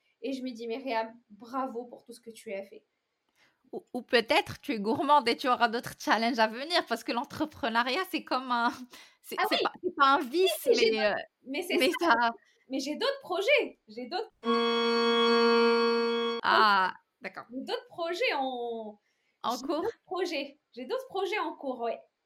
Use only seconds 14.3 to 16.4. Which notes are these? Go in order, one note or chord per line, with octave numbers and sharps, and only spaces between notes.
A#3 C#6